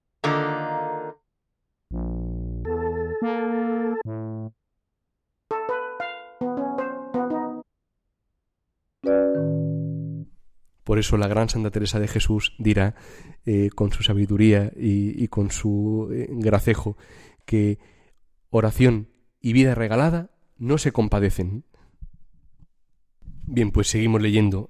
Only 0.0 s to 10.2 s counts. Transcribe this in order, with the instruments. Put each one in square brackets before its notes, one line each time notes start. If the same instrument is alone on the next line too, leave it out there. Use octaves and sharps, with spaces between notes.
[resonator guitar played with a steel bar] D3 D#3 A#3 D#4 F4
[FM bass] A#1
[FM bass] E2 [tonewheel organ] A4
[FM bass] A#3
A2
[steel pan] A4
B4
F5
B3
C#4
C5
B3
D#4
[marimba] C#4 F#4 B4 D5
A2 D#3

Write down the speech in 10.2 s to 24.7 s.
Por eso la gran Santa Teresa de Jesús dirá, eh, con su sabiduría y, con su eh, gracejo, que oración y vida regalada no se compadecen. Bien, pues seguimos leyendo.